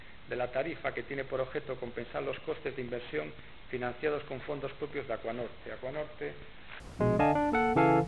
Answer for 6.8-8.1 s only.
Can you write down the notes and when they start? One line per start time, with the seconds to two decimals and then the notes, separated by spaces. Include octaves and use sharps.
6.99 A#1 B2 G#3
7.19 D3 D5 D#5 F5 G#5 A5
7.35 D4
7.52 A#3 A4 F#5
7.75 C#3 E3 A4 F5 G#5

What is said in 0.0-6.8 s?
de la tarifa que tiene por objeto compensar los costes de inversión financiados con fondos propios de Acuanorte. Acuanorte